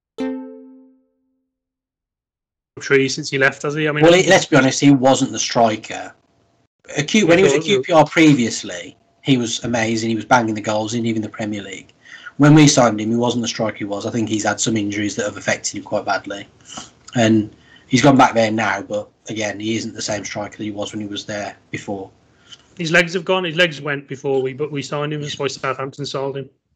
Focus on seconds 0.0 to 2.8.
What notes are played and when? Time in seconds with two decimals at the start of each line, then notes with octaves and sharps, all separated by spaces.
0.18 C4 A4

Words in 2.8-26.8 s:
up trees since he left, has he? I mean, Well, let's be honest, he wasn't the striker. A Q, when he was at QPR previously, he was amazing. He was banging the goals in even the Premier League. When we signed him, he wasn't the striker he was. I think he's had some injuries that have affected him quite badly, and he's gone back there now. But again, he isn't the same striker that he was when he was there before. his legs have gone. His legs went before we, but we signed him. That's why Southampton sold him.